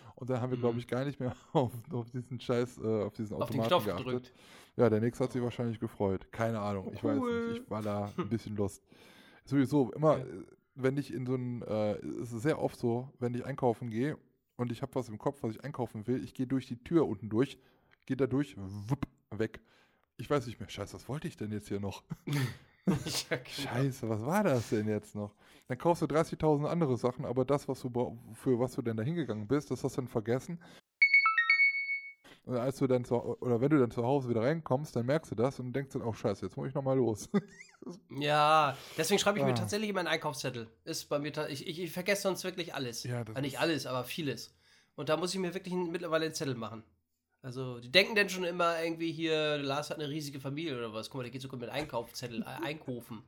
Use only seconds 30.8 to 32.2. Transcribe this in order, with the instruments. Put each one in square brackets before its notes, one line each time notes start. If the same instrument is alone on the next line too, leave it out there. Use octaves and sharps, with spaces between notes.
[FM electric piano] C#7
C#7
E6
A#6
C#7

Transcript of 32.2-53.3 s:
Und als du dann zu, oder wenn du dann zu Hause wieder reinkommst, dann merkst du das und denkst dann auch, scheiße, jetzt muss ich nochmal los. ja, deswegen schreibe ich ah. mir tatsächlich immer einen Einkaufszettel. Ist bei mir, ich, ich, ich vergesse sonst wirklich alles. Ja, das nicht alles, aber vieles. Und da muss ich mir wirklich mittlerweile einen Zettel machen. Also, die denken denn schon immer irgendwie hier, Lars hat eine riesige Familie oder was. Guck mal, der geht sogar mit Einkaufszettel äh, einkaufen.